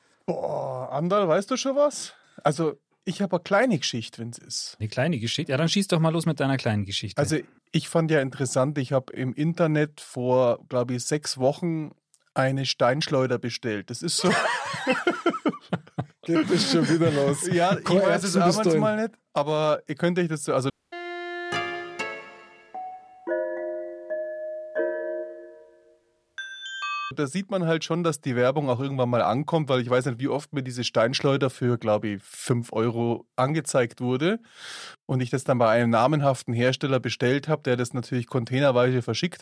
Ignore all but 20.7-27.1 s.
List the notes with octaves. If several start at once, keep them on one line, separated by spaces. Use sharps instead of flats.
F4
G#4 D5 F5
A4 C#5 E5
F#5
F4 C5 D#5
F5
D#5
F4 A#4 C#5 D#5
G6
G7
D6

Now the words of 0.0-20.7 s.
Boah, Andal, weißt du schon was? Also, ich habe eine kleine Geschichte, wenn es ist. Eine kleine Geschichte. Ja, dann schieß doch mal los mit deiner kleinen Geschichte. Also, ich fand ja interessant, ich habe im Internet vor, glaube ich, sechs Wochen eine Steinschleuder bestellt. Das ist so. Geht das schon wieder los? Ja, ich Kein weiß es du manchmal nicht, aber ihr könnt euch das so, also